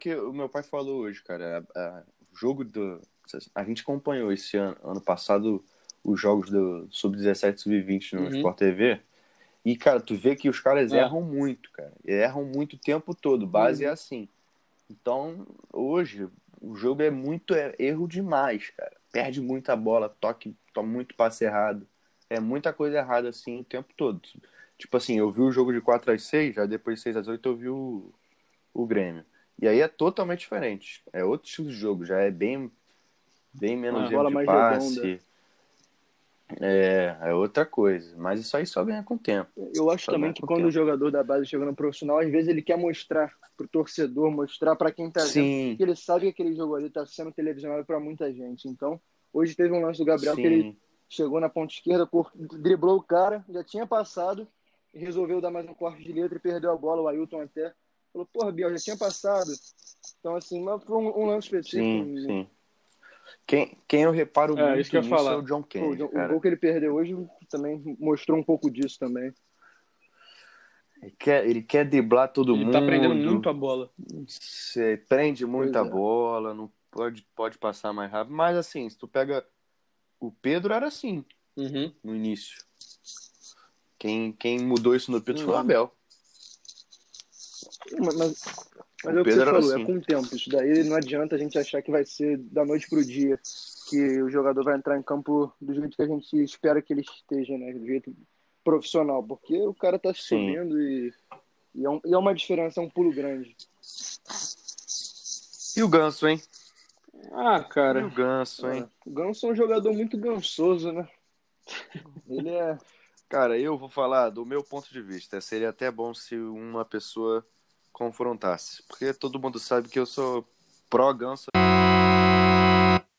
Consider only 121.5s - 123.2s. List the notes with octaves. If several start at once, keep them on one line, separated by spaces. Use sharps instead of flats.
F#2 F#3 E4 C5 B5 D#6